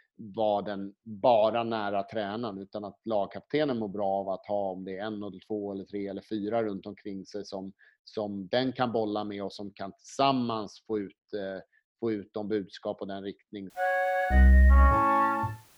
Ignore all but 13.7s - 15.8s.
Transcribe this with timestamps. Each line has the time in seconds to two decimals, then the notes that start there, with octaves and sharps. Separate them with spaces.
13.77 C#5 F#5
14.30 C2 D#5
14.70 C#4
14.91 A2 A5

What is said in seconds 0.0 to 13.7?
vara den bara nära tränaren utan att lagkaptenen mår bra av att ha om det är en eller två eller tre eller fyra runt omkring sig som, som den kan bolla med och som kan tillsammans få ut, eh, få ut de budskap och den riktning